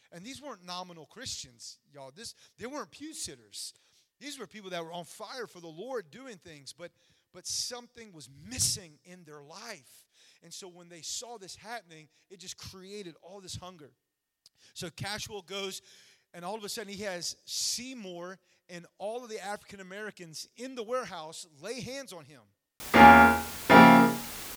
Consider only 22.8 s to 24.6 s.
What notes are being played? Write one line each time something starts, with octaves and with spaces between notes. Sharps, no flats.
E2 E3 A#3 C#4 F4
C#3 F3 A#3 E4 G4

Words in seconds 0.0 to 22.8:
And these weren't nominal Christians, y'all. This they weren't pew sitters. These were people that were on fire for the Lord doing things, but but something was missing in their life. And so when they saw this happening, it just created all this hunger. So Cashwell goes, and all of a sudden he has Seymour and all of the African Americans in the warehouse lay hands on him,